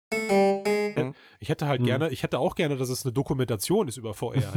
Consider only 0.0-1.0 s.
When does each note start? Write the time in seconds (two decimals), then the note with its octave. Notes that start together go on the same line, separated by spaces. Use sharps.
0.12 A3
0.29 G3
0.66 G#3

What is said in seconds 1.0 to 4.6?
hätte, ich hätte halt Mhm. gerne, ich hätte auch gerne, dass es eine Dokumentation ist über VR.